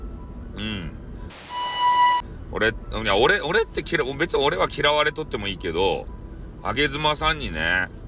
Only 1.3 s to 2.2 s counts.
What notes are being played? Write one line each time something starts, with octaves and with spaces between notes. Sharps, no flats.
B5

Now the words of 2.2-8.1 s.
俺、いや、俺、俺って嫌、別に俺は嫌われとってもいいけど、あげずまさんにね、